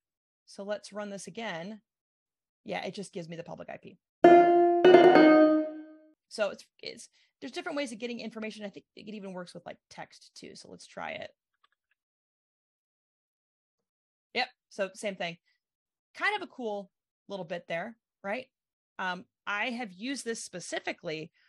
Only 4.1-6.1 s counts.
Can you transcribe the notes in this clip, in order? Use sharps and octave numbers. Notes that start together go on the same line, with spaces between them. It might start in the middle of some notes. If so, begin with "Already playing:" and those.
F4
F#4
F4
F#4
D#4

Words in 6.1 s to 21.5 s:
So it's it's there's different ways of getting information. I think it even works with like text too. So let's try it. Yep. So same thing. Kind of a cool little bit there, right? Um, I have used this specifically